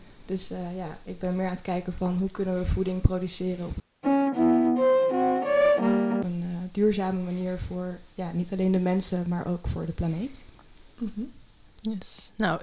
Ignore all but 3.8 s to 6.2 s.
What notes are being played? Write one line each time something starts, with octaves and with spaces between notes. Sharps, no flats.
C#4
B3 E4
C5
C4 F#4
C#5 D5
G3 A#3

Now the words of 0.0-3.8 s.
Dus eh, ja, ik ben meer aan het kijken van hoe kunnen we voeding produceren op